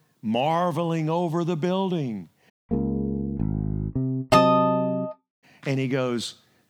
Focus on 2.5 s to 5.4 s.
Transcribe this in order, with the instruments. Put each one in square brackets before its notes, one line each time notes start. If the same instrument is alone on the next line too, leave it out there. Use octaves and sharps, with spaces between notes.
[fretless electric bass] C#2 G#3 A#3
G#1
C3
[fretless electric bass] C3 F#3 C4 [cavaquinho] D#5 A5 D#6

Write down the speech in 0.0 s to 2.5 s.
marveling over the building.